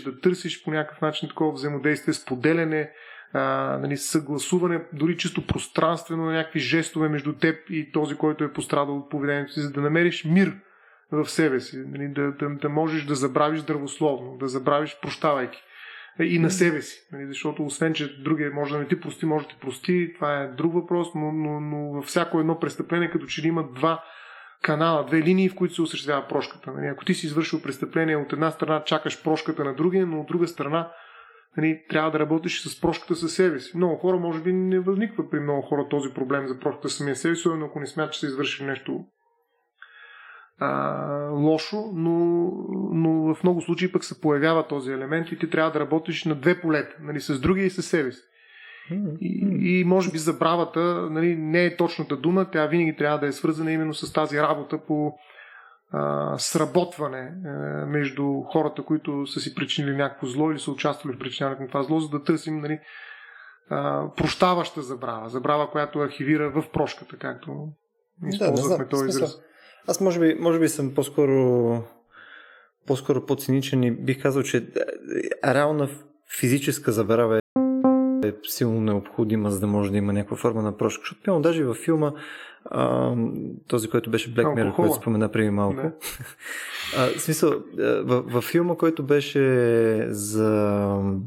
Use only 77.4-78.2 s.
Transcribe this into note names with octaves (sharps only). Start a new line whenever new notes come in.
C4
C4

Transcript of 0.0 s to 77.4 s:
да търсиш по някакъв начин такова взаимодействие, споделяне, а, нали, съгласуване, дори чисто пространствено на някакви жестове между теб и този, който е пострадал от поведението си, за да намериш мир в себе си, нали, да, да, да можеш да забравиш здравословно, да забравиш прощавайки и на себе си. Нали, защото освен, че другия може да не ти прости, може да ти прости, това е друг въпрос, но, но, но във всяко едно престъпление, като че ли има два канала, две линии, в които се осъществява прошката. Нали, ако ти си извършил престъпление, от една страна чакаш прошката на другия, но от друга страна нали, трябва да работиш с прошката със себе си. Много хора, може би, не възниква при много хора този проблем за прошката самия себе си, но ако не смятат, че са извършили нещо а, лошо, но, но в много случаи пък се появява този елемент и ти трябва да работиш на две полета, нали, с другия и с себе си. И, и може би забравата нали, не е точната дума, тя винаги трябва да е свързана именно с тази работа по а, сработване а, между хората, които са си причинили някакво зло или са участвали в причиняването на това зло, за да търсим нали, а, прощаваща забрава, забрава, която архивира в прошката, както използвахме да, този израз. Аз може би, може би съм по-скоро по-скоро по-циничен и бих казал, че е, реална физическа забрава